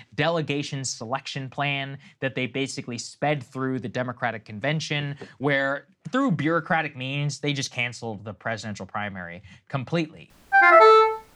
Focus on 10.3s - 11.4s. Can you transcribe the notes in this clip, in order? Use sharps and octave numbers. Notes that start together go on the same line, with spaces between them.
G5
F4
E5
A4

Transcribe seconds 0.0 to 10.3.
delegation selection plan that they basically sped through the Democratic convention, where through bureaucratic means, they just canceled the presidential primary completely.